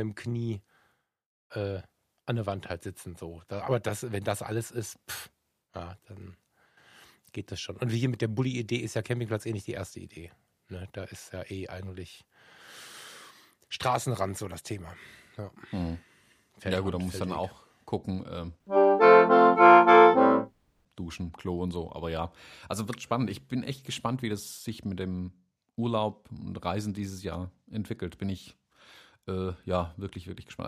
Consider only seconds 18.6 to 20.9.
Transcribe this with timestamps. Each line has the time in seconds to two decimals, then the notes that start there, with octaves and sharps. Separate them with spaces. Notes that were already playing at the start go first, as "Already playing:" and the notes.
18.70 G3 D4 G4
18.99 F3 A3 C4 F4 A4
19.28 F3 A3 C4 F4 A4
19.57 F3 A#3 F4 A4
19.86 F3 A#3 F4 A4
20.14 A2 G3 C4